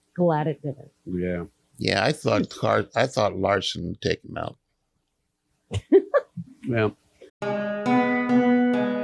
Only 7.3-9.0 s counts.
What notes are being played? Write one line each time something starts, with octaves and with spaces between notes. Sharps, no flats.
G#3
B3
B3
G#3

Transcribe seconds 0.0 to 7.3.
Glad it didn't. Yeah. Yeah, I thought Car- I thought Larson would take him out. Yeah.